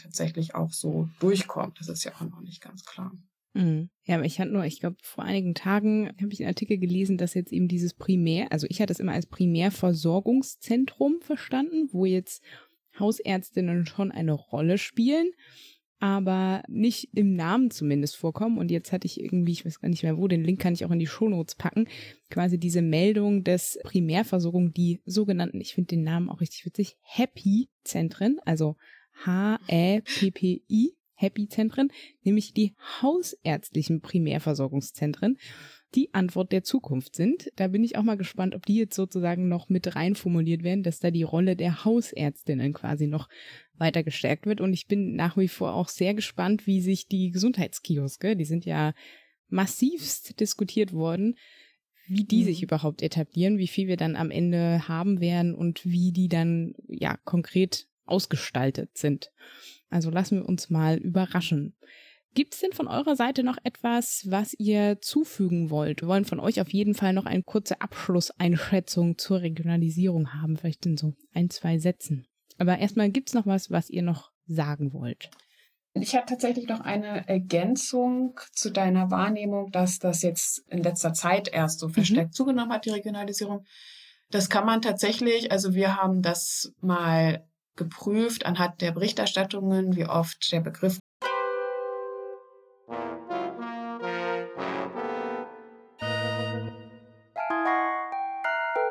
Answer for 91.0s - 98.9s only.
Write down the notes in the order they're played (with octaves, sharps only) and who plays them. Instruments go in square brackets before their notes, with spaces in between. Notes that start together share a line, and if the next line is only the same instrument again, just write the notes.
[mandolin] G4 B4 C5
[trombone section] E2 A#2
C#2 F#3 E4 F4
A#3
F3 A#4
C2 F#2 A2 C#3 F#3
G#1 A#3 B3 G4 A4
[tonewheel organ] A2 A#3 B4 [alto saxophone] D#5 [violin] A#5
[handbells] E5 F5 G#5 A5 F6 D7
E4 G#5 C6 D#6 G#6
D#5 F#5 B5 C#6 A#6 C7
G5
E5 A#5 F6 F#6 C7
A4 B4 G5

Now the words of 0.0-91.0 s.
tatsächlich auch so durchkommt. Das ist ja auch noch nicht ganz klar. Mhm. Ja, aber ich hatte nur, ich glaube, vor einigen Tagen habe ich einen Artikel gelesen, dass jetzt eben dieses Primär, also ich hatte es immer als Primärversorgungszentrum verstanden, wo jetzt Hausärztinnen schon eine Rolle spielen, aber nicht im Namen zumindest vorkommen. Und jetzt hatte ich irgendwie, ich weiß gar nicht mehr wo, den Link kann ich auch in die Shownotes packen, quasi diese Meldung des Primärversorgung, die sogenannten, ich finde den Namen auch richtig witzig, Happy-Zentren, also H-E-P-P-I Happy-Zentren, nämlich die hausärztlichen Primärversorgungszentren, die Antwort der Zukunft sind. Da bin ich auch mal gespannt, ob die jetzt sozusagen noch mit rein formuliert werden, dass da die Rolle der Hausärztinnen quasi noch weiter gestärkt wird. Und ich bin nach wie vor auch sehr gespannt, wie sich die Gesundheitskioske, die sind ja massivst diskutiert worden, wie die mhm. sich überhaupt etablieren, wie viel wir dann am Ende haben werden und wie die dann ja konkret ausgestaltet sind. Also lassen wir uns mal überraschen. Gibt es denn von eurer Seite noch etwas, was ihr zufügen wollt? Wir wollen von euch auf jeden Fall noch eine kurze Abschlusseinschätzung zur Regionalisierung haben, vielleicht in so ein, zwei Sätzen. Aber erstmal gibt es noch was, was ihr noch sagen wollt. Ich habe tatsächlich noch eine Ergänzung zu deiner Wahrnehmung, dass das jetzt in letzter Zeit erst so verstärkt mhm. zugenommen hat, die Regionalisierung. Das kann man tatsächlich, also wir haben das mal geprüft anhand der Berichterstattungen, wie oft der Begriff